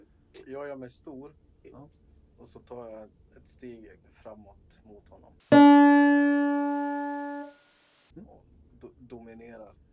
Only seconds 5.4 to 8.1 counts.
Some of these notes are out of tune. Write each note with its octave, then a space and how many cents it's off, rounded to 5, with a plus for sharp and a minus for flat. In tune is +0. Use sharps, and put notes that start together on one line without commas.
D4 -40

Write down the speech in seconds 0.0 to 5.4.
Jag gör mig stor. Ja. Och så tar jag ett steg framåt mot honom.